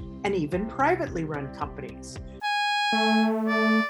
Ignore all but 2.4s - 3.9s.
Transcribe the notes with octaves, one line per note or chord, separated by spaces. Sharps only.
G#5
A3
D5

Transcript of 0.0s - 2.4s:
and even privately run companies.